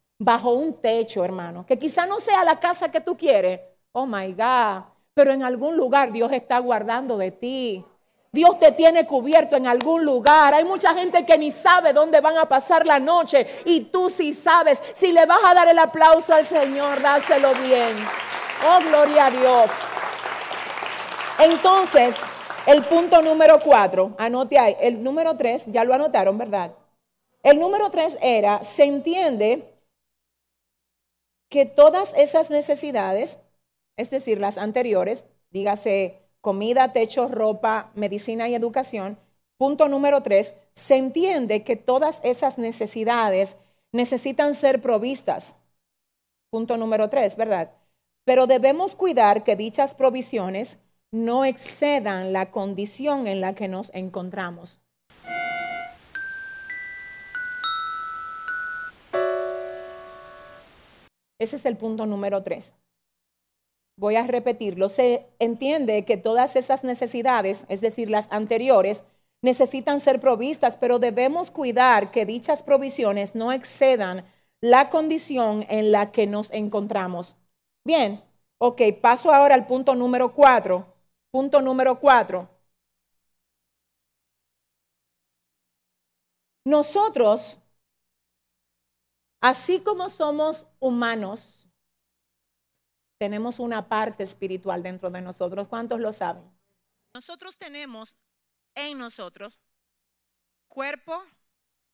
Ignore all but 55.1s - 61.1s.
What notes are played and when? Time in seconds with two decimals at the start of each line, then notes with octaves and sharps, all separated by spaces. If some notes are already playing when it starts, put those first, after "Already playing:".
55.27 F5 F#5
56.15 G6
56.70 B6
57.35 F#6
57.64 E6
58.48 F#6
59.13 F#4 C#5 D5 E5